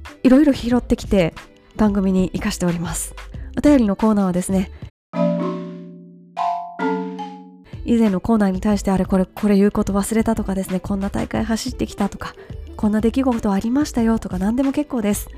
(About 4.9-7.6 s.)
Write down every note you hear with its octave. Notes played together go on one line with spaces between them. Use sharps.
F3 A#3 C#4 D5 E5 B5
C4 D#4 F#4 C6
F5 F#5 G#5 A5 B5 C6
F#3 C4 C#4 A4 A5 A#5
G#5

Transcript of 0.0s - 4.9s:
いろいろ拾ってきて番組に活かしております。お便りのコーナーはですね